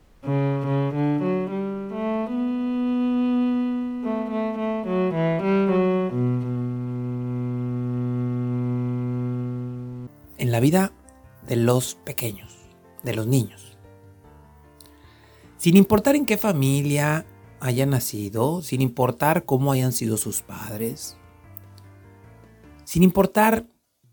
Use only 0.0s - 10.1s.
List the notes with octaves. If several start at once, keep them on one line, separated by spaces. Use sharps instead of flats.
C#3
C#3
D3
F#3
G3
A3
B3
A3
A3
A3
F#3
E3
G3
F#3
B2
B2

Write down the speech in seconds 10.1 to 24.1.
en la vida de los pequeños, de los niños. Sin importar en qué familia hayan nacido, sin importar cómo hayan sido sus padres, sin importar